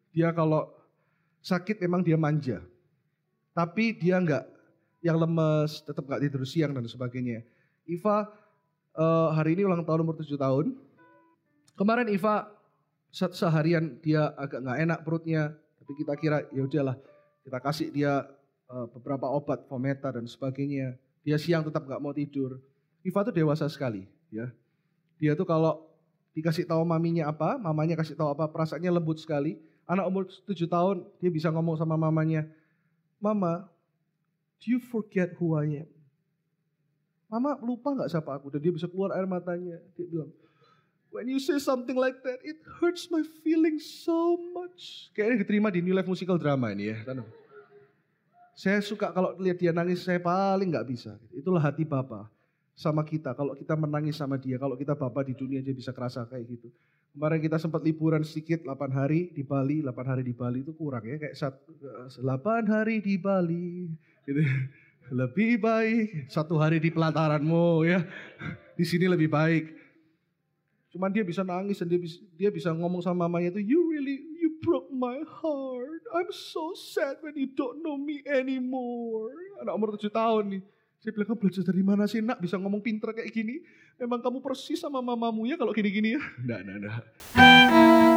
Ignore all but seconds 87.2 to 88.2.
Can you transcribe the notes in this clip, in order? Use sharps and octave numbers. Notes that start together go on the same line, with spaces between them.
B3 G5
A#3 E4